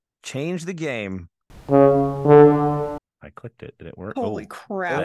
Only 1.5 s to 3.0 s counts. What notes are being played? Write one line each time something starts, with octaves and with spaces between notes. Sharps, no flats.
C#3
D3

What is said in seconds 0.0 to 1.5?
Change the game.